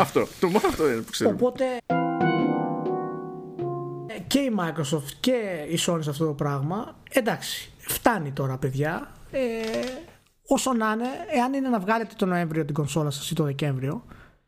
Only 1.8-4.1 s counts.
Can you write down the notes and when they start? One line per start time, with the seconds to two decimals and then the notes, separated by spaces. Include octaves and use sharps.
1.90 E3 C4 B4 F5
2.21 D#3 E3 G3 B3 F4 F#5
2.39 A#3 C4 D4
2.86 F#4
3.59 C#3 F4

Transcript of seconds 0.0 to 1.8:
αυτό. Το μόνο αυτό είναι που ξέρουμε. Οπότε